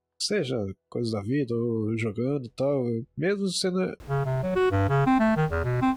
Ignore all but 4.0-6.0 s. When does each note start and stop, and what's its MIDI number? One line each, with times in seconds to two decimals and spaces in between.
4.09 4.22 49
4.25 4.41 48
4.43 4.52 54
4.56 4.70 66
4.72 4.88 43
4.89 5.02 49
5.07 5.19 60
5.19 5.32 57
5.37 5.45 51
5.51 5.62 40
5.64 5.82 47
5.82 5.91 60